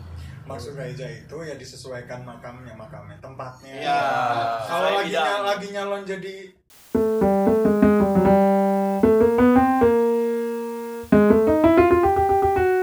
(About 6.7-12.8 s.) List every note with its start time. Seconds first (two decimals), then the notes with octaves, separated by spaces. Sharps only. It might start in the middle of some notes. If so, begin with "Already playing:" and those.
6.95 A3
7.21 G3
7.47 A3
7.65 G#3
7.82 G#3
8.00 G3
8.15 F#3
8.25 G3
9.03 A3
9.20 A#3
9.38 B3
9.56 C4
9.81 A#3
11.12 G#3
11.30 A3
11.47 D#4
11.64 E4
11.77 F4
11.91 F4
12.03 G4
12.16 G4
12.29 G4
12.42 G4
12.56 F#4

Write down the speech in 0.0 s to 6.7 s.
Maksud Reja itu ya disesuaikan makamnya makamnya tempatnya. Iya. Kalau lagi nyal- lagi nyalon jadi